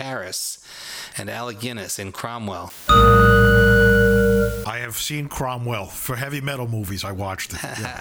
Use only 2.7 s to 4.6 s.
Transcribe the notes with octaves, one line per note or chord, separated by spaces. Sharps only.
A#1 A2 G3 A#4 D#6 F#6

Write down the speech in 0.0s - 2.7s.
Harris and Alec Guinness in Cromwell.